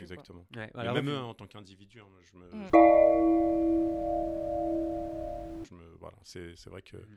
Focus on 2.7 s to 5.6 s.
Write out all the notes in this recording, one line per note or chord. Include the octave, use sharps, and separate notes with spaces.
E4 D5 D#5 F5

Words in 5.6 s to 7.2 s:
je me, voilà, c'est c'est vrai que.